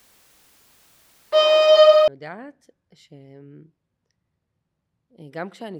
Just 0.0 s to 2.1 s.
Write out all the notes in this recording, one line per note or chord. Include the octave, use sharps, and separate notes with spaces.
D#5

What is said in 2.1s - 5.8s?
יודעת שגם כשאני